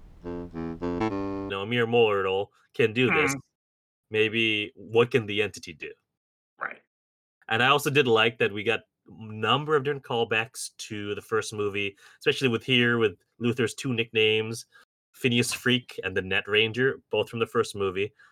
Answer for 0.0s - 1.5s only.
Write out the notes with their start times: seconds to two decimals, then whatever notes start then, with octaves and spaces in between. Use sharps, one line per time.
0.24 F2
0.53 E2
0.82 F2
1.00 A2
1.10 G2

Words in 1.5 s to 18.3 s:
know, a mere mortal, can do this, maybe what can the entity do? And I also did like that we got number of different callbacks to the first movie, especially with here with Luther's two nicknames, Phineas Freak and the Net Ranger, both from the first movie.